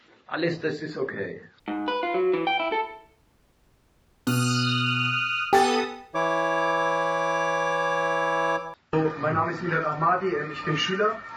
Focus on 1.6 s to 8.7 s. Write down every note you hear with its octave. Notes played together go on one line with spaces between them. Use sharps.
G#2
B4
F4
F#3
E3
G5
E4
A4
B2 D#6 F6 F#6
B3 G4 A4 G#5 D#6 A6
E3 E4 C#5 D6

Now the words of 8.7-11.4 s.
So, mein Name ist Milad Ahmadi, ähm, ich bin Schüler.